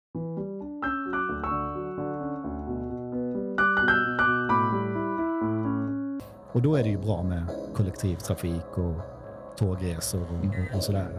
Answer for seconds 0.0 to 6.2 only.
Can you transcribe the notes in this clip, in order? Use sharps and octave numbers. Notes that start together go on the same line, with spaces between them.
E3
G3
D4
C#4 E6 G6
F#3
D6 F#6
D2
C#6 E6
D3
F#3
D3
C#4
D2
B2
B2
B3
G3
G3 D6 F#6
B2 F#6
E6 G6
B2
D6 F#6
B2
A2 B5 D6
G3
E4
E4
A2
C#4
C#4